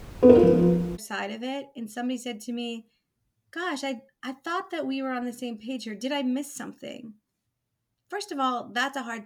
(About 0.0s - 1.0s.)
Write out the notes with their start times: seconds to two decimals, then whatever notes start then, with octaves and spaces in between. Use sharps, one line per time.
0.23 B3
0.29 A#4
0.36 F4
0.43 F3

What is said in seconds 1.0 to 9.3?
side of it and somebody said to me, gosh, I, I thought that we were on the same page here. Did I miss something? First of all, that's a hard